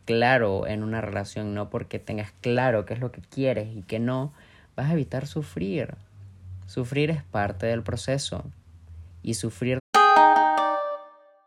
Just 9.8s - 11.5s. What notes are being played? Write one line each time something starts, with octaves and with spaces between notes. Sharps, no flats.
G#4 G5
D#4
D#4
D5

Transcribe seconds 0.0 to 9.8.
claro en una relación, no porque tengas claro qué es lo que quieres y qué no, vas a evitar sufrir. Sufrir es parte del proceso y sufrir